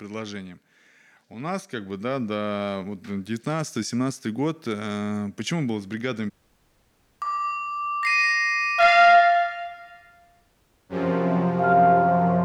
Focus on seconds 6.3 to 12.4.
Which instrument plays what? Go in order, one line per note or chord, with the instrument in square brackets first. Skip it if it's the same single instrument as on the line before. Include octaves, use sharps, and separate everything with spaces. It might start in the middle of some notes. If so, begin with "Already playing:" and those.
[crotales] D6
A#6 C7 D#7
[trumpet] F5 [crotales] F6 A6 C7
[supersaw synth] F#2 C3 F3
[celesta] F5 F6